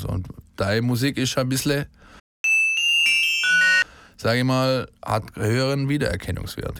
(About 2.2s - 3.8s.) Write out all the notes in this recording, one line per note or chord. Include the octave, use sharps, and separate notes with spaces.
E7
F7
F7
D7
G7
F#6
A#6